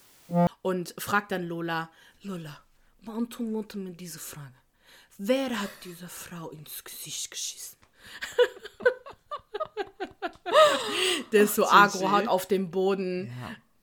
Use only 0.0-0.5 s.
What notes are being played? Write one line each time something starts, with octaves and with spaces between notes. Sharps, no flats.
F3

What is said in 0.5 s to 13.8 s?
Und fragt dann Lola, Lola, beantworte mir diese Frage. Wer hat dieser Frau ins Gesicht geschissen? Der ist so agro, haut auf dem Boden.